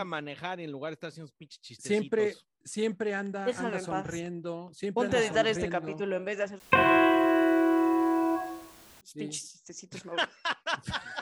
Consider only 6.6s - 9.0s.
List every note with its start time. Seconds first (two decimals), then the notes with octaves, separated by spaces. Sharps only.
6.73 E4 F#4 C5